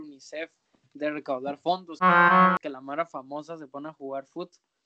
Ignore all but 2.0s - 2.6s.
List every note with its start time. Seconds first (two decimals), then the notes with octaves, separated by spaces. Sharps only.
2.01 F#3
2.09 F3
2.29 F#3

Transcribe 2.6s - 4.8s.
que la mara famosa se pone a jugar fútbol.